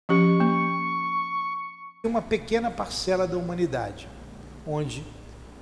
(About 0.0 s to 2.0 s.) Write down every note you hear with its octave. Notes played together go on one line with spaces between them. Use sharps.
F3 C#4 G4 C#6
A#3